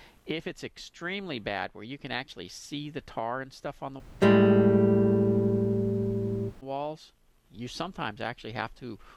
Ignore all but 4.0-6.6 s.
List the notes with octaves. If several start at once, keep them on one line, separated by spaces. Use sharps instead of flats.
A2 G3 G#3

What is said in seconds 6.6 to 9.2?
walls, you sometimes actually have to